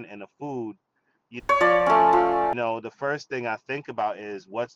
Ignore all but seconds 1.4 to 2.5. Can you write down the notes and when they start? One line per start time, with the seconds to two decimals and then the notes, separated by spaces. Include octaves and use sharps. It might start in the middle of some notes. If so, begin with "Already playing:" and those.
1.49 C#5
1.61 F3 D5
1.86 A3 C#4
2.13 F3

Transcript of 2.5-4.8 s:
know, the first thing I think about is what's